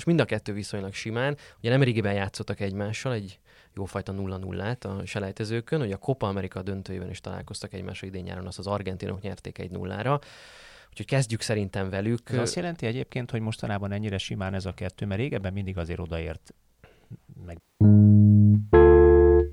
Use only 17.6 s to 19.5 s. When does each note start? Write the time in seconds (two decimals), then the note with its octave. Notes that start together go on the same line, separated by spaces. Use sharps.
17.81 G#2 G#3
18.73 D2 F4 A4 G#6